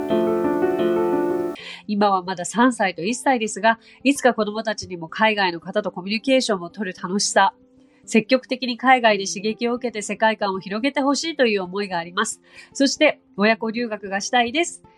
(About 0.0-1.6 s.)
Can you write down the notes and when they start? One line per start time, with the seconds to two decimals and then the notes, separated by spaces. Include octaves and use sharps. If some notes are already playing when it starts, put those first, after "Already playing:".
Already playing: A3 D4 F#4
0.10 F3 A3
0.27 A4
0.44 D4
0.62 F#4
0.79 F3 A3
0.96 A4
1.13 D4
1.31 F#4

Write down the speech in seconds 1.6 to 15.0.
今はまだ3歳と1歳ですが、いつか子供たちにも海外の方とコミュニケーションを取る楽しさ、積極的に海外で刺激を受けて世界観を広げてほしいという思いがあります。そして、親子留学がしたいです。